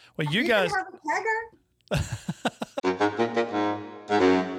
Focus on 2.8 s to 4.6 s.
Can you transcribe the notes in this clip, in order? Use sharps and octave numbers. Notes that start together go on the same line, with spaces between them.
F#2
G#2
A#2
A#2
G#2
G#2
F#2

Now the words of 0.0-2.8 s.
Well, you can guys. have a kegger.